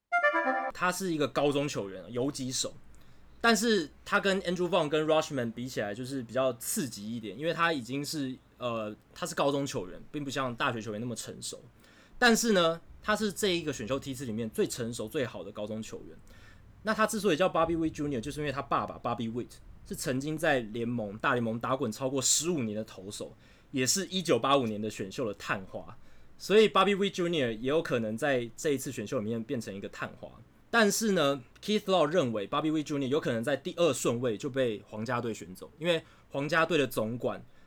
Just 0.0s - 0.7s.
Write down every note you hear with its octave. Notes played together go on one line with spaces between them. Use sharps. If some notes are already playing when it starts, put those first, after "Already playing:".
F5
D5
E4
C4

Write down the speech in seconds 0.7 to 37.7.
他是一个高中球员，游击手，但是他跟 Andrew Vaughn 跟 Rushman 比起来就是比较刺激一点，因为他已经是呃他是高中球员，并不像大学球员那么成熟，但是呢，他是这一个选秀梯次里面最成熟最好的高中球员。那他之所以叫 Bobby Witt Jr.，就是因为他爸爸 Bobby Witt 是曾经在联盟大联盟打滚超过十五年的投手，也是一九八五年的选秀的探花，所以 Bobby Witt Jr. 也有可能在这一次选秀里面变成一个探花。但是呢，Keith Law 认为 Bobby Witt Jr. 有可能在第二顺位就被皇家队选走，因为皇家队的总管